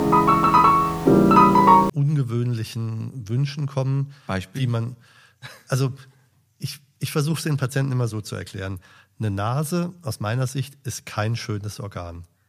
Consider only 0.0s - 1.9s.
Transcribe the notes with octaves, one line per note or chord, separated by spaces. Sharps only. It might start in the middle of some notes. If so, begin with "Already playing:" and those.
Already playing: E2 C#3 G#3
B5 D#6
C#6 E6
C#6 E6
B5 D#6
C#6 E6
D#2 C#3 E3 G3
E6
B5 D#6
B5
A#5 C#6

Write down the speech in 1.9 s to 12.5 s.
ungewöhnlichen Wünschen kommen. Beispiel? Die man, also ich, ich versuche es den Patienten immer so zu erklären. Eine Nase, aus meiner Sicht, ist kein schönes Organ.